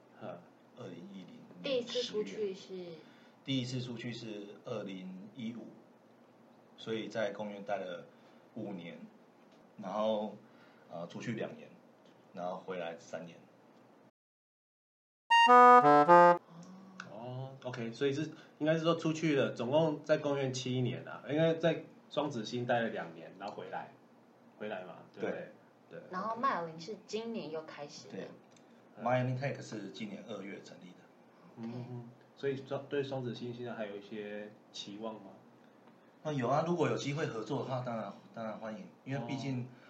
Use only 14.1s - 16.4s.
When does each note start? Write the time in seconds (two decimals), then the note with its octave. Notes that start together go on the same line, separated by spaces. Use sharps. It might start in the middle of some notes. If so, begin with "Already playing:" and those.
15.31 A#5
15.48 B3
15.83 D3
16.08 F3